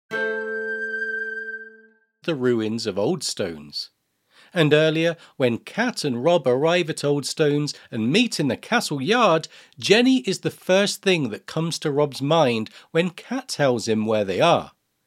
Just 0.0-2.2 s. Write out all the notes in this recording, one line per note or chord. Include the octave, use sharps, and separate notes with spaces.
A3 A4 C5 G6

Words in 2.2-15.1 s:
the ruins of Old Stones. And earlier, when Cat and Robb arrive at Old Stones and meet in the castle yard, Jenny is the first thing that comes to Robb's mind when Cat tells him where they are.